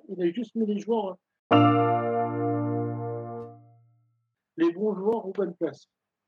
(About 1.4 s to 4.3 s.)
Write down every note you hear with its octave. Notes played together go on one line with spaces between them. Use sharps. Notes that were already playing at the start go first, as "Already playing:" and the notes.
A#2 D4 F5 D6 E6 F7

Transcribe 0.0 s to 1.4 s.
Il a juste mis les joueurs,